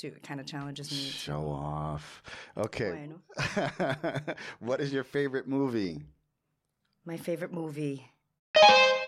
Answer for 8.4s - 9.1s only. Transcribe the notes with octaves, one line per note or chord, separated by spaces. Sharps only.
D#5
G#5
C5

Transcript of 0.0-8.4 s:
too. It kind of challenges me. Show off. Okay. Bueno. what is your favorite movie? My favorite movie,